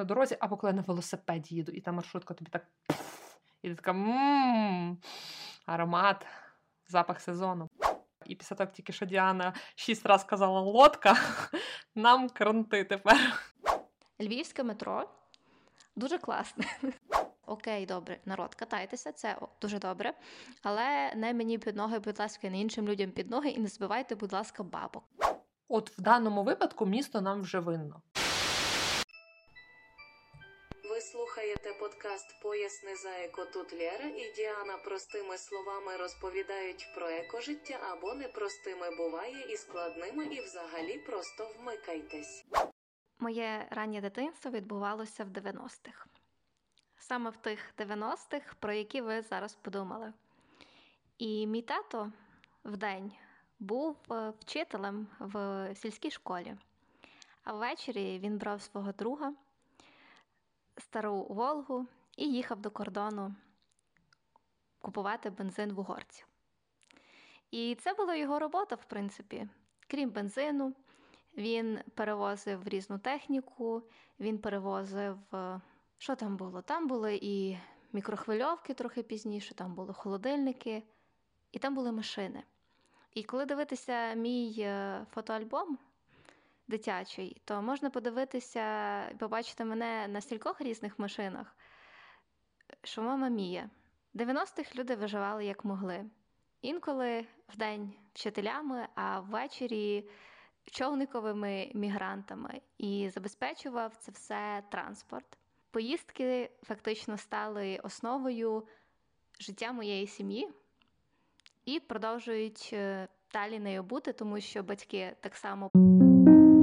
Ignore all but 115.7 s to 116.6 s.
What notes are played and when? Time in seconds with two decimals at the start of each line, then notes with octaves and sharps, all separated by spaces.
115.75 F#3
116.01 C4
116.27 D#4